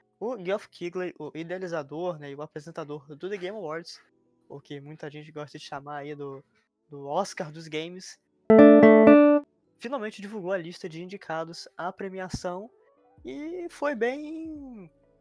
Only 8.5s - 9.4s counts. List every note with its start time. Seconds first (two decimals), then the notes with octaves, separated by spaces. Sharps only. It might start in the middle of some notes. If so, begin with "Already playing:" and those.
Already playing: A3
8.59 D4
8.83 A3
9.07 D4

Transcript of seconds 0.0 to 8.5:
o Geoff Keighley, o idealizador né, e o apresentador do The Game Awards, o que muita gente gosta de chamar aí do, do Oscar dos games,